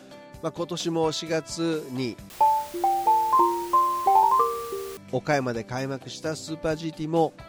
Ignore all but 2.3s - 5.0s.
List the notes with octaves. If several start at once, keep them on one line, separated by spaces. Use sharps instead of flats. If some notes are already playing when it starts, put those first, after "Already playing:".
D5 A5
F4
G5
A#4 A5
C6
F4 A#5
D5 C6
G4 G5
A5
A#5
C6
A#4 D6
G4